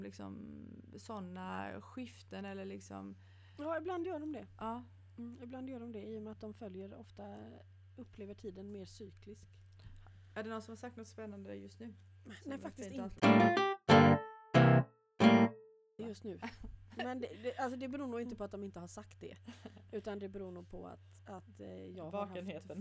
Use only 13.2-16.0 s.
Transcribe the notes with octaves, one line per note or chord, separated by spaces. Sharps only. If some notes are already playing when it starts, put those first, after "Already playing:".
A2 G3 A#3 D4
F4
G4
G2 D3 G3 A#3 A4
C2 C3 E3 A#3
A2 G3 A#3